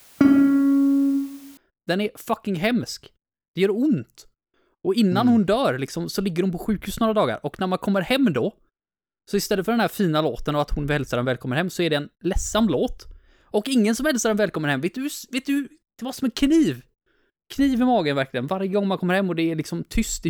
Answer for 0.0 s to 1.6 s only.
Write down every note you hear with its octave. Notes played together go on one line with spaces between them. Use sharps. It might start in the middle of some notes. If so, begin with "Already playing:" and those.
C#4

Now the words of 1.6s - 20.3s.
Den är fucking hemsk. Det gör ont. Och innan mm. hon dör liksom, så ligger hon på sjukhus några dagar. Och när man kommer hem då, så istället för den här fina låten och att hon hälsar en välkommen hem, så är det en ledsam låt. Och ingen som hälsar en välkommen hem. Vet du, vet du, det var som en kniv. Kniv i magen verkligen, varje gång man kommer hem och det är liksom tyst i